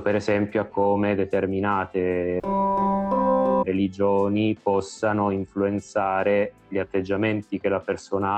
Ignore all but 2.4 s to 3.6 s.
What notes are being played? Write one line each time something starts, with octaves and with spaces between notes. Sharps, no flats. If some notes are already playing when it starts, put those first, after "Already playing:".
G3
G3
C4
G3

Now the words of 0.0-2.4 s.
per esempio a come determinate